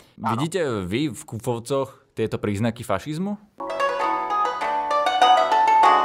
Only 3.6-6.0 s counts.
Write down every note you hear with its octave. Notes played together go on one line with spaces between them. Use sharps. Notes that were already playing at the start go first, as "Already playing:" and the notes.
Already playing: F#3 C#4 E4
E5
C#5
B4
F#3 B3 E4 A4
G#4
B4
D3 A3 D4
D5
F#5
D3 F#3 B3 F#5
E5
A4
A4
C#3 G#3 D4 F#4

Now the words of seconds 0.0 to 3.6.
Vidíte vy v Kufovcoch tieto príznaky fašizmu?